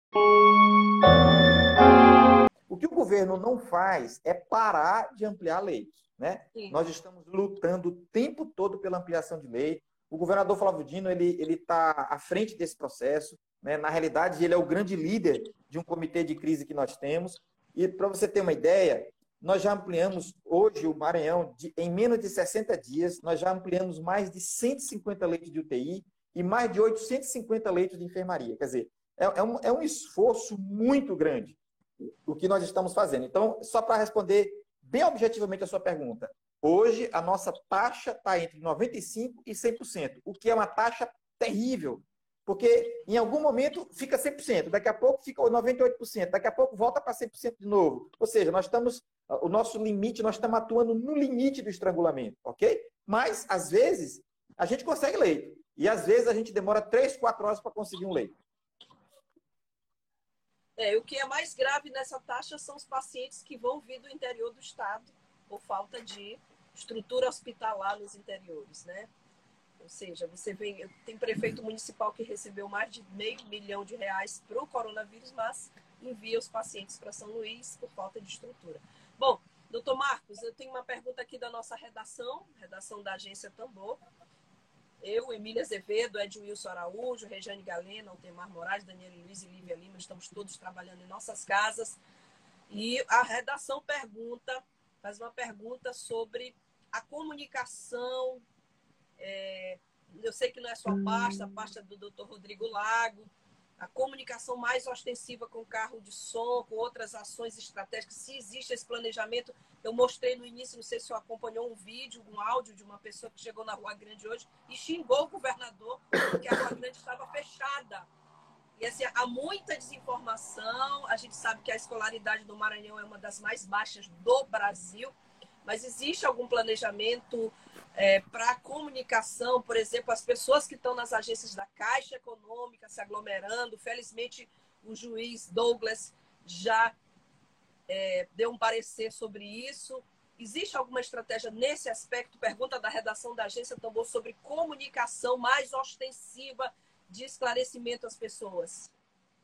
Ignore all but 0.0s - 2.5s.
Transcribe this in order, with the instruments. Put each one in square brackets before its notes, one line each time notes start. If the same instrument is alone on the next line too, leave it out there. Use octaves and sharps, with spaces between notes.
[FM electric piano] G#3 [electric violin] C#6
[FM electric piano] E2 A#3 C4 [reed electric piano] C#5 D5 F#5 [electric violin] A6
[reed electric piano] F2 A#3 C4 [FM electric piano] F#4 F5 [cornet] G#4 [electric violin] C5 G5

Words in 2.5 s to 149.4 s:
O que o governo não faz é parar de ampliar leitos. Né? Nós estamos lutando o tempo todo pela ampliação de leitos. O governador Flávio Dino ele está à frente desse processo. Né? Na realidade, ele é o grande líder de um comitê de crise que nós temos. E para você ter uma ideia, nós já ampliamos hoje o Maranhão, de, em menos de 60 dias, nós já ampliamos mais de 150 leitos de UTI e mais de 850 leitos de enfermaria. Quer dizer, é, é, um, é um esforço muito grande o que nós estamos fazendo. Então, só para responder bem objetivamente a sua pergunta, hoje a nossa taxa está entre 95% e 100%, o que é uma taxa terrível, porque em algum momento fica 100%, daqui a pouco fica 98%, daqui a pouco volta para 100% de novo. Ou seja, nós estamos, o nosso limite, nós estamos atuando no limite do estrangulamento, ok? Mas, às vezes, a gente consegue leito. E às vezes a gente demora três, quatro horas para conseguir um leito. É, o que é mais grave nessa taxa são os pacientes que vão vir do interior do estado por falta de estrutura hospitalar nos interiores, né? Ou seja, você vem, tem prefeito municipal que recebeu mais de meio milhão de reais para o coronavírus, mas envia os pacientes para São Luís por falta de estrutura. Bom, doutor Marcos, eu tenho uma pergunta aqui da nossa redação, redação da agência Tambor. Eu, Emília Azevedo, Ed Wilson Araújo, Rejane Galena, Altemar Moraes, Daniela Luiz e Lívia Lima, estamos todos trabalhando em nossas casas. E a redação pergunta, faz uma pergunta sobre a comunicação. É, eu sei que não é sua pasta, a pasta do doutor Rodrigo Lago, a comunicação mais ostensiva com carro de som, com outras ações estratégicas, se existe esse planejamento. Eu mostrei no início, não sei se você acompanhou um vídeo, um áudio de uma pessoa que chegou na Rua Grande hoje e xingou o governador porque a Rua Grande estava fechada. E assim, há muita desinformação. A gente sabe que a escolaridade do Maranhão é uma das mais baixas do Brasil. Mas existe algum planejamento é, para comunicação, por exemplo, as pessoas que estão nas agências da Caixa Econômica se aglomerando. Felizmente, o juiz Douglas já é, deu um parecer sobre isso. Existe alguma estratégia nesse aspecto? Pergunta da redação da agência Tambor sobre comunicação mais ostensiva de esclarecimento às pessoas.